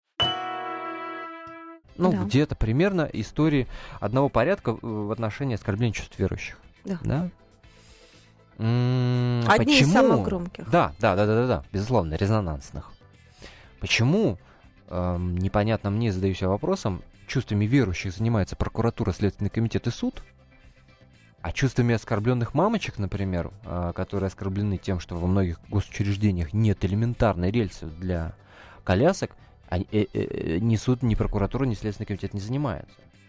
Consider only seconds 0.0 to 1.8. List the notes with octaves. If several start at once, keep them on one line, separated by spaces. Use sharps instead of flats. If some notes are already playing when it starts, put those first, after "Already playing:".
B2 A#3 E4 F#4 F#7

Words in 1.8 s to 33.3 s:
Ну, Да. где-то примерно истории одного порядка в отношении оскорбления чувств верующих. Да. Да? Одни из почему? самых громких. Да, да, да, да, да, да, безусловно, резонансных. Почему, эм, непонятно мне, задаю себя вопросом, чувствами верующих занимается прокуратура, Следственный комитет и суд, а чувствами оскорбленных мамочек, например, э, которые оскорблены тем, что во многих госучреждениях нет элементарной рельсы для колясок, они, э, э, э, ни суд, ни прокуратура, ни Следственный комитет не занимаются.